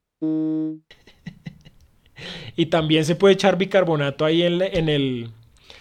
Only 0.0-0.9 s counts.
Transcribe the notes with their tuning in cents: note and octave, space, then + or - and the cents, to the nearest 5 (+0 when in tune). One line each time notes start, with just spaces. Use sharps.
D#3 +15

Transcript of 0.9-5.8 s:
Y también se puede echar bicarbonato ahí en, el,